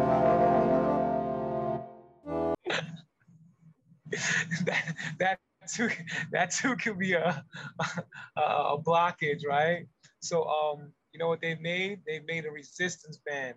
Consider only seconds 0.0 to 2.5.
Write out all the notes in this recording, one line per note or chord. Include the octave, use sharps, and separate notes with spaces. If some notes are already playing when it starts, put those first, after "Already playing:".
Already playing: D2 C3 F3
C4
A#3
A#3
C4
A#3
C4
C4
D4
E2 E3 D4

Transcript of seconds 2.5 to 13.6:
that, that too that too could be a, a, a blockage, right? So um you know what they've made? They've made a resistance band.